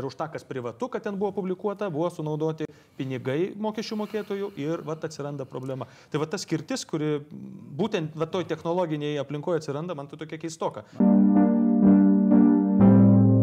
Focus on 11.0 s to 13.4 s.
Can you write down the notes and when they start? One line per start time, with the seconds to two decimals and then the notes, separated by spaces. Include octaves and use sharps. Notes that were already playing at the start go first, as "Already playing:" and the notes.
Already playing: G3 A#3 D4
11.35 G3 A#3 D4
11.82 G3 A#3 D4
12.31 G3 A#3 D4
12.79 A2 G3 C4